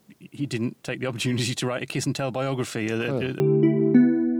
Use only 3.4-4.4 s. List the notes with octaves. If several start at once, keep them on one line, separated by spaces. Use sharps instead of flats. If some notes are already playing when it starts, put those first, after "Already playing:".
Already playing: D3 A3 E4 G4
E4
B3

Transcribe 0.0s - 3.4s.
he didn't take the opportunity to write a kiss and tell biography at, oh.